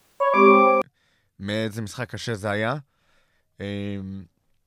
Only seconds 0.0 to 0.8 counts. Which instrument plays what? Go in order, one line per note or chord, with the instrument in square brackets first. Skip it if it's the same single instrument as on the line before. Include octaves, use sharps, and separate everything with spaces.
[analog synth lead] C#5 [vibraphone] B5
[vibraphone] G#3 C4 G4 [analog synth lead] D6
[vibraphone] C5 C#5 G5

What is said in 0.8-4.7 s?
ומאיזה משחק קשה זה היה. אמ,